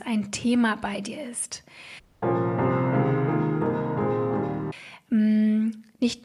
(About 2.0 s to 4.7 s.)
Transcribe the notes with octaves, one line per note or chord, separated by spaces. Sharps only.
C2 A#2 F3 A#3 C#4
C2 C3 F3 C4
C#2 C3 D#3 G#3
D#3 A#3 F4 G#4
C2 C3 D#3 A#3 D#4
A#2 G#3 C4
D#2 D#3 G3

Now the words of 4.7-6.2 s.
Mm, nicht